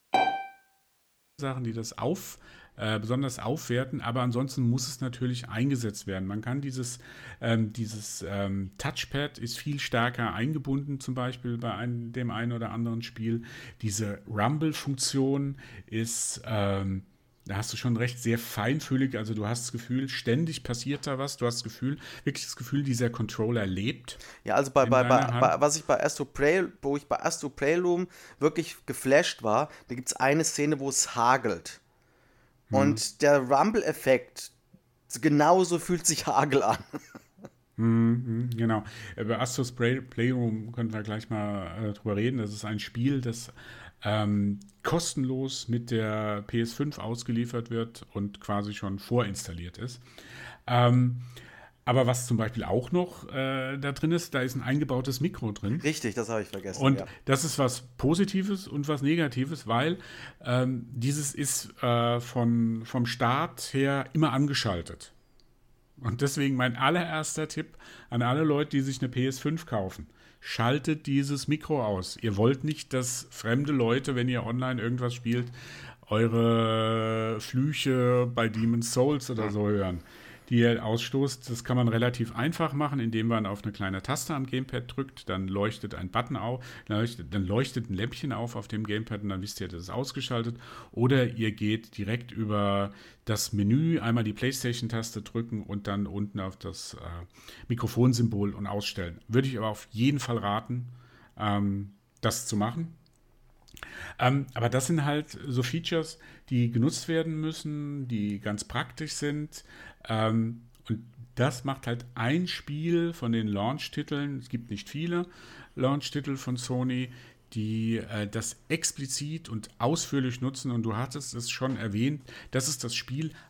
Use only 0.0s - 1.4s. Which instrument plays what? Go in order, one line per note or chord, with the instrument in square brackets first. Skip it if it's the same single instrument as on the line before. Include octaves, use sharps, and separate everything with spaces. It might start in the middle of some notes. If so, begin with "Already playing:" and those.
[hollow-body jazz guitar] G5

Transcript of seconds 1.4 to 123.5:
Sachen, die das auf, äh, besonders aufwerten, aber ansonsten muss es natürlich eingesetzt werden. Man kann dieses, ähm, dieses ähm, Touchpad ist viel stärker eingebunden, zum Beispiel bei einem, dem einen oder anderen Spiel. Diese Rumble-Funktion ist ähm, da hast du schon recht, sehr feinfühlig. Also du hast das Gefühl, ständig passiert da was. Du hast das Gefühl, wirklich das Gefühl, dieser Controller lebt. Ja, also bei, bei, bei, was ich bei Astro Play, wo ich bei Astro Playroom wirklich geflasht war, da gibt es eine Szene, wo es hagelt. Hm. Und der Rumble-Effekt, genauso fühlt sich Hagel an. Mhm, genau. Über Astros Playroom können wir gleich mal äh, drüber reden. Das ist ein Spiel, das ähm, kostenlos mit der PS5 ausgeliefert wird und quasi schon vorinstalliert ist. Ähm, aber was zum Beispiel auch noch äh, da drin ist, da ist ein eingebautes Mikro drin. Richtig, das habe ich vergessen. Und ja. das ist was Positives und was Negatives, weil ähm, dieses ist äh, von, vom Start her immer angeschaltet. Und deswegen mein allererster Tipp an alle Leute, die sich eine PS5 kaufen schaltet dieses Mikro aus. Ihr wollt nicht, dass fremde Leute, wenn ihr online irgendwas spielt, eure Flüche bei Demon's Souls oder so hören die ihr ausstoßt. Das kann man relativ einfach machen, indem man auf eine kleine Taste am Gamepad drückt, dann leuchtet ein Button auf, dann leuchtet ein Lämpchen auf auf dem Gamepad und dann wisst ihr, das ist ausgeschaltet. Oder ihr geht direkt über das Menü, einmal die PlayStation-Taste drücken und dann unten auf das äh, Mikrofonsymbol und ausstellen. Würde ich aber auf jeden Fall raten, ähm, das zu machen. Ähm, aber das sind halt so Features, die genutzt werden müssen, die ganz praktisch sind. Ähm, und das macht halt ein Spiel von den Launch-Titeln, es gibt nicht viele Launch-Titel von Sony, die äh, das explizit und ausführlich nutzen. Und du hattest es schon erwähnt, das ist das Spiel